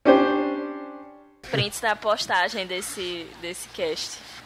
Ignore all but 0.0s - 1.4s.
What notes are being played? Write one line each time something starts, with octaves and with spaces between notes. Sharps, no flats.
C#4 D4 G4 C5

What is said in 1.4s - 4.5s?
prints na postagem desse, desse cast.